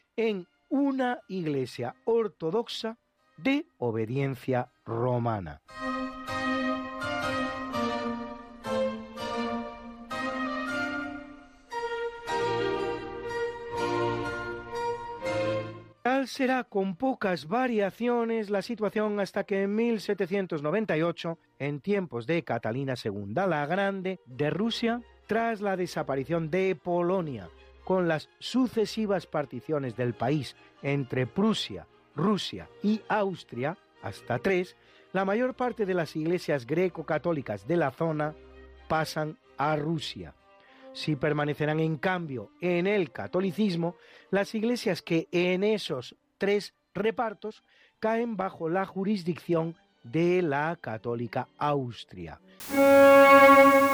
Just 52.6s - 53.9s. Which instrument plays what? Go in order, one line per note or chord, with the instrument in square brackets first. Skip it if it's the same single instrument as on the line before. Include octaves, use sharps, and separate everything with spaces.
[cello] C#4 C#5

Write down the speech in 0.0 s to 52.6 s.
en una iglesia ortodoxa de obediencia romana. Será con pocas variaciones la situación hasta que en 1798, en tiempos de Catalina II la Grande de Rusia, tras la desaparición de Polonia, con las sucesivas particiones del país entre Prusia, Rusia y Austria, hasta tres, la mayor parte de las iglesias greco-católicas de la zona pasan a Rusia Si permanecerán en cambio en el catolicismo las iglesias que en esos tres repartos caen bajo la jurisdicción de la católica Austria